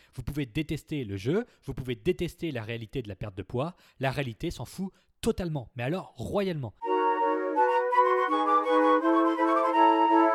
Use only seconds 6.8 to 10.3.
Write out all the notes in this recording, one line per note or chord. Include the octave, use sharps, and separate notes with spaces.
D#4 F#4 A#4 C#5 A#5
D#4 F#4 A#4 C#5
F#4 B4 A5
A#5
F#4 B4 B5
C6
C6
D#4 G#4 B4 C#6
D6
D#4 G#4 B4 C#6
C#6
E4 A4 C5 C6
C#6
C6
E4 A4 C5 B5
C#6
D6
C6
E4 A4 C#5 A#5
E4 A4 C#5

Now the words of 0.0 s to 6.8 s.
Vous pouvez détester le jeu, vous pouvez détester la réalité de la perte de poids. La réalité s'en fout totalement, mais alors royalement.